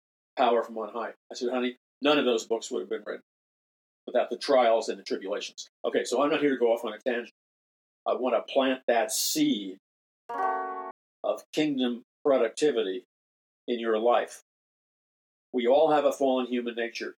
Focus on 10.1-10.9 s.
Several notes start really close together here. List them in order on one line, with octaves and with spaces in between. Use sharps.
A#3 C#4 F#4 A3